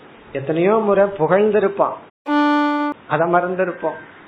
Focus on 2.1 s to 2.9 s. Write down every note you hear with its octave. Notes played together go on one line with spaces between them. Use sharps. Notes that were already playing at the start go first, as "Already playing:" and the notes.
D4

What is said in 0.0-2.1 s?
எத்தனையோ முறை புகழ்ந்திருப்பான்.